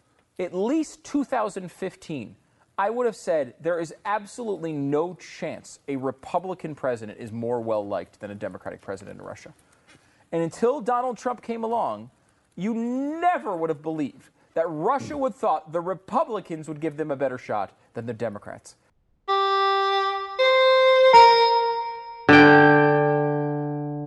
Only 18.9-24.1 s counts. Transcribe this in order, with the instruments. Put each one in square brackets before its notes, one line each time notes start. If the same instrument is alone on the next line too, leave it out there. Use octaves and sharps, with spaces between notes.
[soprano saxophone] G4
C5
[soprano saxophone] A#4 [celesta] A#5
[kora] D3 G5